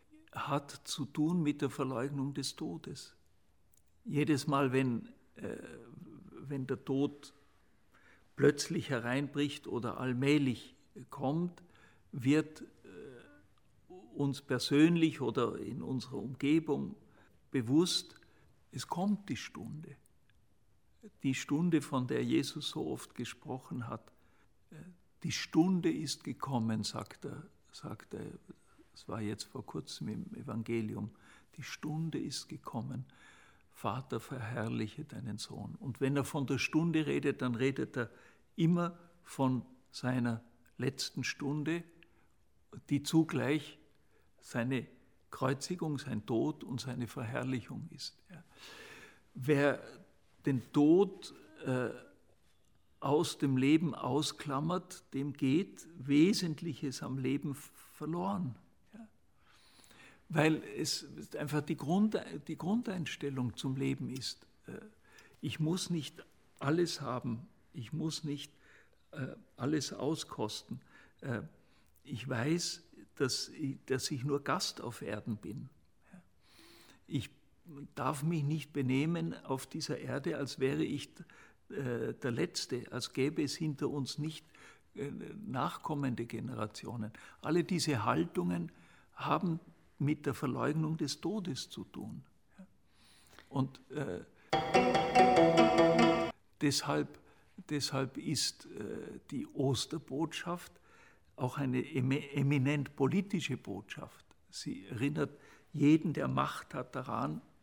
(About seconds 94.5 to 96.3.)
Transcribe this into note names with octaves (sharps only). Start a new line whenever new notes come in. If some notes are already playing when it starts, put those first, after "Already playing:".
D#3
F#3 B3
D#3
F#3 B3
E3
A#3 E4
E3
A#3 E4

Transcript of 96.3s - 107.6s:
deshalb, deshalb ist äh, die Osterbotschaft auch eine eminent politische Botschaft. Sie erinnert jeden, der Macht hat, daran,